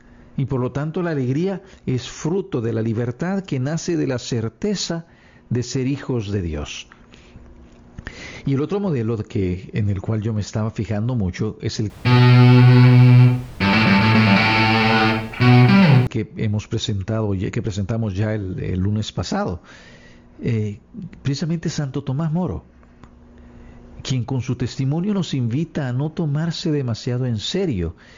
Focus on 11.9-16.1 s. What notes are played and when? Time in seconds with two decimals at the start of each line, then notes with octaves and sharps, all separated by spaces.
12.06 B2
13.61 G2
13.73 A2
13.87 G2
14.01 A2
14.15 A2
14.26 G2
14.36 A2
15.41 B2
15.69 G3
15.90 B2